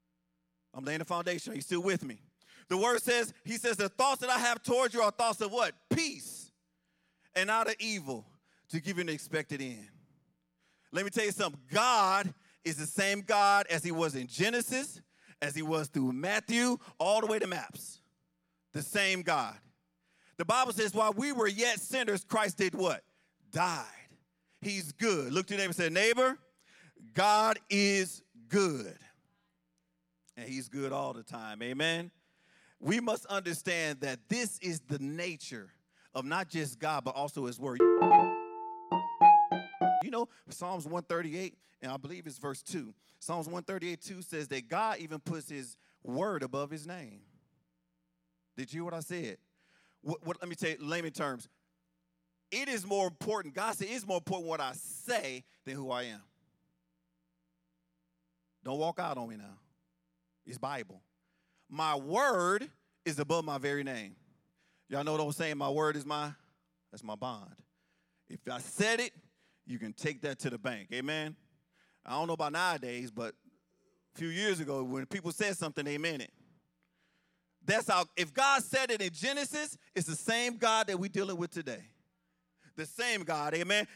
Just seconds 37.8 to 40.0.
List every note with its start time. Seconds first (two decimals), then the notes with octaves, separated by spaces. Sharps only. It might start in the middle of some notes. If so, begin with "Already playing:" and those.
Already playing: F4 A4
38.02 A5
38.11 G#5
38.19 A5
38.92 A#5
39.21 G#5
39.51 G5
39.81 F#5